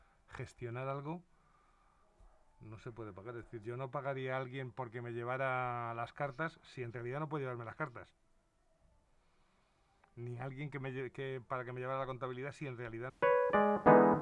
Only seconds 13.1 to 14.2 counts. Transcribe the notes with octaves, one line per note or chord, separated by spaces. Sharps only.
B4 C#5
G#3 D5
D3 E3 G#3 B3 D#4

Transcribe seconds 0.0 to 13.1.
gestionar algo, no se puede pagar. Es decir, yo no pagaría a alguien porque me llevara las cartas si en realidad no puede llevarme las cartas. Ni a alguien que me, que, para que me llevara la contabilidad si en realidad